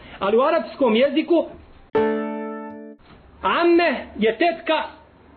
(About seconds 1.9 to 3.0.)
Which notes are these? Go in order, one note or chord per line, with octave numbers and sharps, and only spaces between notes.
A3 D4 A4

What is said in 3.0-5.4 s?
amme je tetka